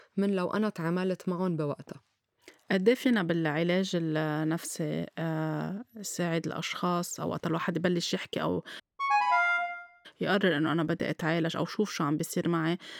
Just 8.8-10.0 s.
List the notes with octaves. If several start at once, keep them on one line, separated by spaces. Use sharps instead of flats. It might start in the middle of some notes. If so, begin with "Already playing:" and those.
C#6
G#5
B5
F5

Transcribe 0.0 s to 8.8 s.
من لو أنا تعاملت معهم بوقتها. قد فينا بالعلاج النفسي آه، ساعد الأشخاص أو وقت الواحد يبلش يحكي أو